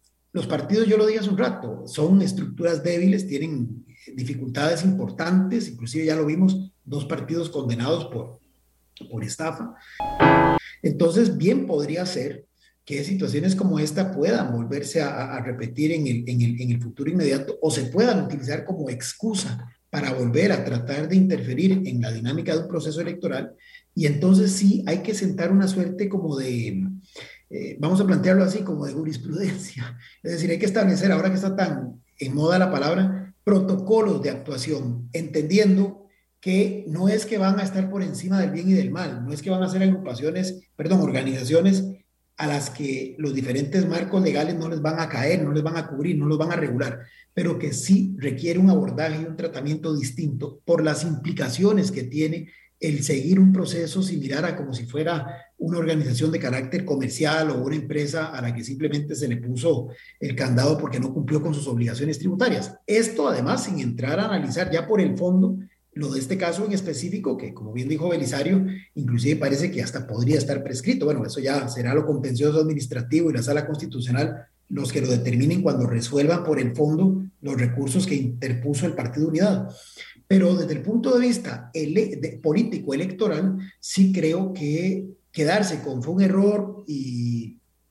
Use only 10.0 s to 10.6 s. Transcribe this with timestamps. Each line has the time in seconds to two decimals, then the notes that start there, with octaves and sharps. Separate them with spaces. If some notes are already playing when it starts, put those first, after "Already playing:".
Already playing: G#5
10.20 F2 C#3 E3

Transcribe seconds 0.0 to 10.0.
los partidos, yo lo dije hace un rato, son estructuras débiles, tienen dificultades importantes, inclusive ya lo vimos, dos partidos condenados por, por estafa.